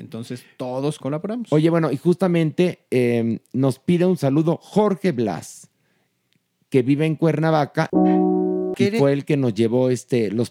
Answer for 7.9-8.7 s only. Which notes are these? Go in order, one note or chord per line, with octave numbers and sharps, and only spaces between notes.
F#3 D#4 F#4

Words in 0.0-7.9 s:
entonces todos colaboramos. Oye, bueno, y justamente eh, nos pide un saludo Jorge Blas, que vive en Cuernavaca